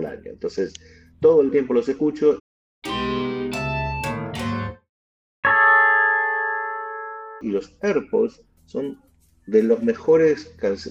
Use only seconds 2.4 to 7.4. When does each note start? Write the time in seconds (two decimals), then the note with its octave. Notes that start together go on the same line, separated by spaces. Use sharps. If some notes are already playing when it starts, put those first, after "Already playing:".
2.85 C2 G#3 B3 D#4 G4 C6
3.53 C#2 E5 A5
4.04 A2 D#3 A3 A#3
4.35 D#2 G#2 F#3 A4 C5
5.45 G#4 A4 C#5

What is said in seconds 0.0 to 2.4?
el año. Entonces, todo el tiempo los escucho